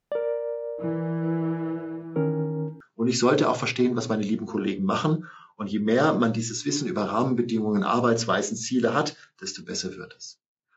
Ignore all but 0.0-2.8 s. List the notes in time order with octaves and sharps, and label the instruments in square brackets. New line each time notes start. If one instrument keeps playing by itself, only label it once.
[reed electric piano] A#4 D5
[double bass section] E3
[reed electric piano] D#3 C#4 A#4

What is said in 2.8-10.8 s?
Und ich sollte auch verstehen, was meine lieben Kollegen machen. Und je mehr man dieses Wissen über Rahmenbedingungen, Arbeitsweisen, Ziele hat, desto besser wird es.